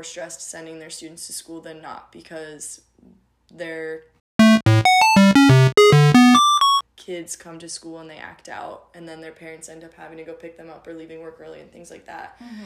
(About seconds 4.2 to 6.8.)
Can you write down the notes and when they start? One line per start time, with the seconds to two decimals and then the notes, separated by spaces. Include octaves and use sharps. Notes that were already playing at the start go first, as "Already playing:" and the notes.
4.39 A3
4.66 A2
4.85 F#5
5.01 A5
5.16 G3
5.35 C#4
5.49 C3
5.77 G#4
5.92 D3
6.14 B3
6.35 D6
6.61 C#6